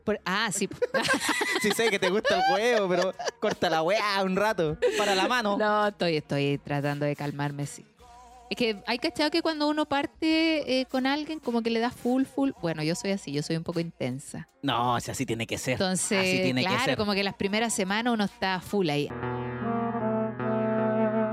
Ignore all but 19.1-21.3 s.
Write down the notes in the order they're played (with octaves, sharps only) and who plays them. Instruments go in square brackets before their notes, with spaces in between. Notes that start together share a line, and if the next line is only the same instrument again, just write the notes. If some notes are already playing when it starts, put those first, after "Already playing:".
Already playing: [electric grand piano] E2 B2 A#3
B2
[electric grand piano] G#3 [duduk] A#3
[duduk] A#3
[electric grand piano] B2 [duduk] A3
[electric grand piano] B2 [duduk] A3
[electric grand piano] B2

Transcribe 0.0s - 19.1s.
por- ah, sí. Sí sé que te gusta el huevo, pero corta la weá un rato. Para la mano. No, estoy, estoy tratando de calmarme, sí. Es que hay cachado que cuando uno parte eh, con alguien, como que le da full, full. Bueno, yo soy así, yo soy un poco intensa. No, o sea, así tiene que ser. Entonces, así tiene claro, que ser. como que las primeras semanas uno está full ahí.